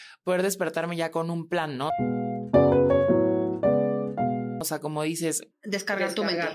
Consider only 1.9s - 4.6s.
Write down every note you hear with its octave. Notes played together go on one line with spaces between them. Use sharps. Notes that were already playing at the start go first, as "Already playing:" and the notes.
Already playing: F5
B2 G#3 B3
F#2 C#3 F#3 B3 D5
B4
C#5
A2 F#3 B3
C#3 G#3 B3 D5
B2 G#3 B3 F5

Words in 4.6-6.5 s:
O sea, como dices... Descargar, tu mente.